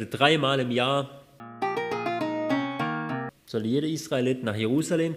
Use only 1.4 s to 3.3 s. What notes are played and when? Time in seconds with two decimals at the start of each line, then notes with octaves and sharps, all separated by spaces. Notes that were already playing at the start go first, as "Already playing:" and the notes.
Already playing: A#2 G#3
1.62 F3 G4
1.77 A#4
1.91 A#2 G#4
2.06 F4
2.21 G#3 D#4
2.49 C3 C#4
2.79 D#3 A#3
3.09 C3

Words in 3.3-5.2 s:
sollte jeder Israelit nach Jerusalem